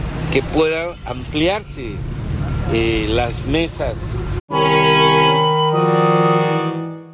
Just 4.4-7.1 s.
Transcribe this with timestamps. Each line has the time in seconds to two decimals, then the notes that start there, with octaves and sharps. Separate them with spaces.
4.51 C2 D#3 C#4 B5
5.73 G#2 F3 F#4 D5 D#6
6.47 E3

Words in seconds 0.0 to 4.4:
que puedan ampliarse eh, las mesas,